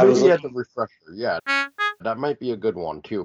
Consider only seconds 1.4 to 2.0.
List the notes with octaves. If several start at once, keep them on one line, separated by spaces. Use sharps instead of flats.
C#4
G#4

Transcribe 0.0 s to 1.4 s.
maybe was looking... as a refresher. Yeah,